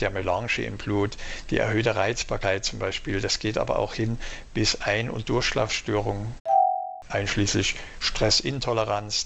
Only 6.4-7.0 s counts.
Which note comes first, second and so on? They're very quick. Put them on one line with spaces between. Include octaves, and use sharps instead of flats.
E5 G5 F#5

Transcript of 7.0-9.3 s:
einschließlich Stressintoleranz.